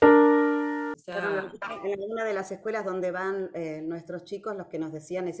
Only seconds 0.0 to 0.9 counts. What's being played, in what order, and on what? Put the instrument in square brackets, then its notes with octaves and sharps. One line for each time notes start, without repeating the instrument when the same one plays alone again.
[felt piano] D4 A#4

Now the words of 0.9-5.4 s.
O sea, en una de las escuelas donde van eh, nuestros chicos, los que nos decían es